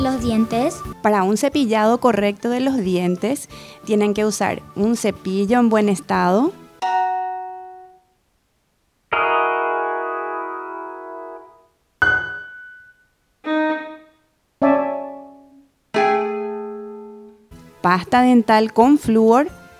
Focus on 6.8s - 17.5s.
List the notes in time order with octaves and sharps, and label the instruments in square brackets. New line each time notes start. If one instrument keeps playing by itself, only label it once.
[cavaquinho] F#4 A#5
[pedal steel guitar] E4 F#4 G#4 A#4 D#5
[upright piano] F#6
[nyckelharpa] D#4
[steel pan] C#4 C#5 D5 E5 G#5 A5
[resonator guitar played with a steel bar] A3 G#4 G5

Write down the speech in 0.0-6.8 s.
los dientes? Para un cepillado correcto de los dientes, tienen que usar un cepillo en buen estado,